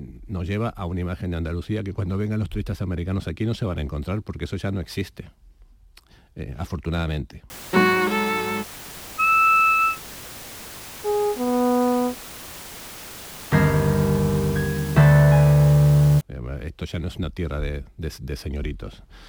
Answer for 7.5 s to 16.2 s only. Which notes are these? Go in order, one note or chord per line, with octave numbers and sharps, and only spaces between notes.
G#2 F#3 F#4
A4
E6
G#4
B3
G1 D#2 C4 A#4 G#6 C7
G#6
D2 D3 B4 C5 E5 A6
G#5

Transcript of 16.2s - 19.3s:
Eh, esto ya no es una tierra de, de- de señoritos.